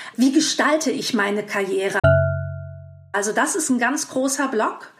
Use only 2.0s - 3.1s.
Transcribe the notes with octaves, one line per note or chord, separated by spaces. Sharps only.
F#2 C#3 E5 F6 F#6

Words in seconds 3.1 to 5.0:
Also das ist ein ganz großer Block.